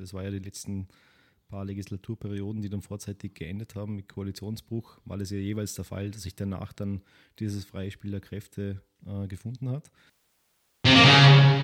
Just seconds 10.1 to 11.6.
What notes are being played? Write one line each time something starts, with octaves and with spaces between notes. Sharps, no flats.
C3
A#3
C#3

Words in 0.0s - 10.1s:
Das war ja die letzten paar Legislaturperioden, die dann vorzeitig geendet haben mit Koalitionsbruch, war es ja jeweils der Fall, dass sich danach dann dieses freie Spiel der Kräfte äh, gefunden hat